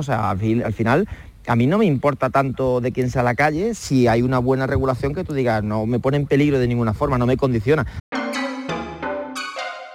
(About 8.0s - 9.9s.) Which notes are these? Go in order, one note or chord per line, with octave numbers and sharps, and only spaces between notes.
A#3 C4 D4 F#5 C6
C4 C#4 B5 D#6 B6 C#7
D#2 E3 F4 G#4 D6
C4 D4 G4 B4
C#6 D#6 F#6 C#7 D7
C5 D#5 F5 F#5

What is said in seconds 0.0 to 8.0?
O sea, al final a mí no me importa tanto de quién sea la calle si hay una buena regulación que tú digas no me pone en peligro de ninguna forma, no me condiciona.